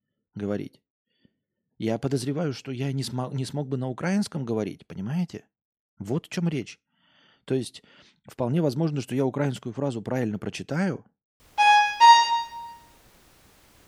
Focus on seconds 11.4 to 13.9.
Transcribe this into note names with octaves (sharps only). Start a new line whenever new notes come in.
G#5
A#5